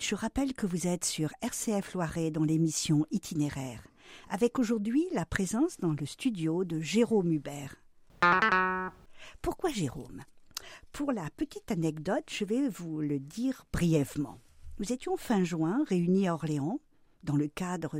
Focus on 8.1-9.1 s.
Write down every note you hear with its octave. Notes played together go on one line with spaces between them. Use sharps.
F3
F#3
A3
F#3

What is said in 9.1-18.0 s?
Pourquoi Jérôme? Pour la petite anecdote, je vais vous le dire brièvement. Nous étions fin juin réunis à Orléans, dans le cadre